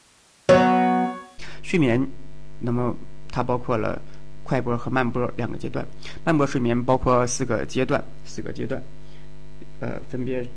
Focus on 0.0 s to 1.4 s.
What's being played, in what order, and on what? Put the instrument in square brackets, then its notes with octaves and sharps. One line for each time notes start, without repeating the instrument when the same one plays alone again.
[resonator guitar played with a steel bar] F#3 B3 [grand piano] C#5